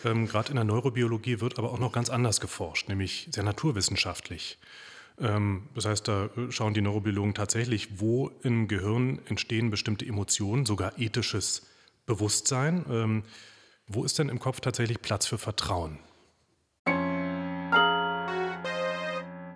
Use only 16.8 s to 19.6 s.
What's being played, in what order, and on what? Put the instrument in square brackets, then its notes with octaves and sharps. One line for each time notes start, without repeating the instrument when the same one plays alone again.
[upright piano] F2 C#4 C#7 [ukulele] F4 E5
[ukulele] G#4 F5 A#5 [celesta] F6 F#7
[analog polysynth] F#4
C5 D#5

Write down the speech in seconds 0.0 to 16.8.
Ähm, gerade in der Neurobiologie wird aber auch noch ganz anders geforscht, nämlich sehr naturwissenschaftlich. Ähm, das heißt, da schauen die Neurobiologen tatsächlich, wo im Gehirn entstehen bestimmte Emotionen, sogar ethisches Bewusstsein. Ähm, wo ist denn im Kopf tatsächlich Platz für Vertrauen?